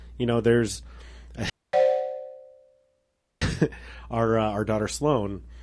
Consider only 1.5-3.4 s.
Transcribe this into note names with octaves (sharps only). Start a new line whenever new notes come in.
C5 D5 F#5